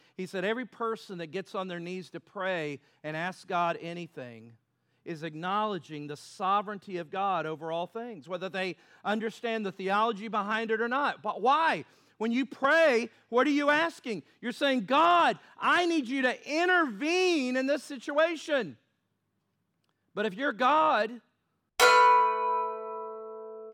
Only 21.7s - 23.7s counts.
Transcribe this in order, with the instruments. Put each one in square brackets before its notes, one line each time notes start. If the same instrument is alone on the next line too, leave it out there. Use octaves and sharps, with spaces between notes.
[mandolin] A3 B4 F5 F6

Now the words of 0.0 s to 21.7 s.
He said, Every person that gets on their knees to pray and ask God anything is acknowledging the sovereignty of God over all things, whether they understand the theology behind it or not. But why? When you pray, what are you asking? You're saying, God, I need you to intervene in this situation. But if your God